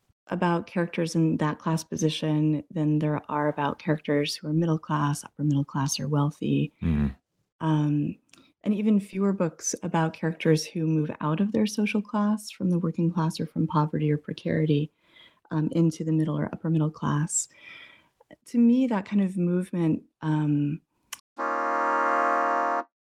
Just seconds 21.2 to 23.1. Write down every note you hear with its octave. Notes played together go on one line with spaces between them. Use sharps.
A#3 C#4 D#4 F4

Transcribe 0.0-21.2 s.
about characters in that class position than there are about characters who are middle class, upper middle class, or wealthy. Mm. Um, and even fewer books about characters who move out of their social class from the working class or from poverty or precarity um, into the middle or upper middle class. To me, that kind of movement um,